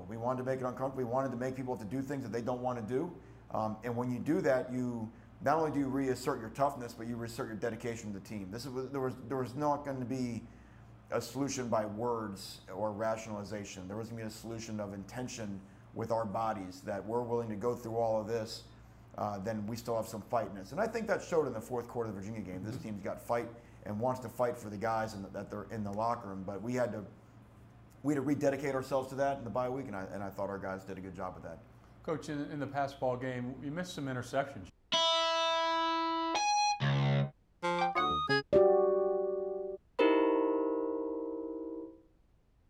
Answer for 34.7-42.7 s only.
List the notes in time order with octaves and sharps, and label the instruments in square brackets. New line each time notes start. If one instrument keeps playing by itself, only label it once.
[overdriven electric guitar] E4
G#5
C#2
[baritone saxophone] F3
[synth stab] G5 D6
[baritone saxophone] D2 [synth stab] F4 C#5 F#5 [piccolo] D#6
[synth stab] D#2
[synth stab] C#3 [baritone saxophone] G#4 [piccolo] G#6
[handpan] F#4 G4 D5
[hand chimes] D#4 E4 G4 A#4 C5 B5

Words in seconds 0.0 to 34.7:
We wanted to make it uncomfortable. We wanted to make people have to do things that they don't want to do. Um, and when you do that, you not only do you reassert your toughness, but you reassert your dedication to the team. This is there was there was not going to be a solution by words or rationalization. There was going to be a solution of intention with our bodies that we're willing to go through all of this. Uh, then we still have some fight in us, and I think that showed in the fourth quarter of the Virginia game. This team's got fight and wants to fight for the guys and that they're in the locker room. But we had to we had to rededicate ourselves to that in the bye week, and I, and I thought our guys did a good job with that. Coach, in, in the ball game, you missed some interceptions.